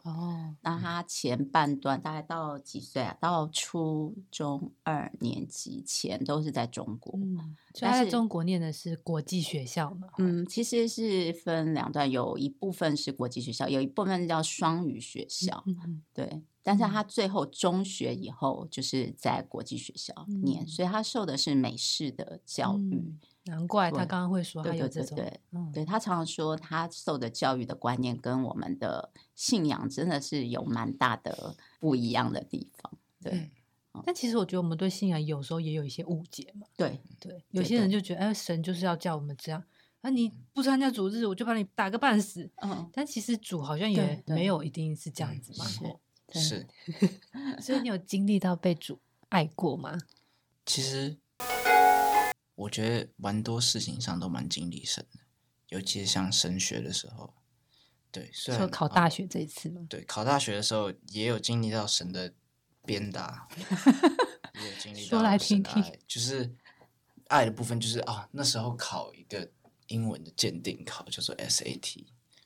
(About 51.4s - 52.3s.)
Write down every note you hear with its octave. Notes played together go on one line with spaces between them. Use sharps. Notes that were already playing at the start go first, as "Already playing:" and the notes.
Already playing: B3
F#5
A#3 C#4 G#4 F#5
B3 F4 G#4